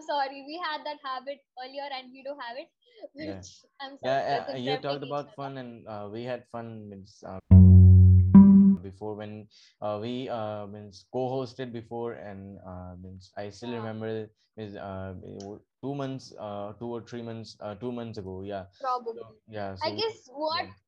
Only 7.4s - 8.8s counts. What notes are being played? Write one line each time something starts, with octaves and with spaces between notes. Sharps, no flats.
F#2
G3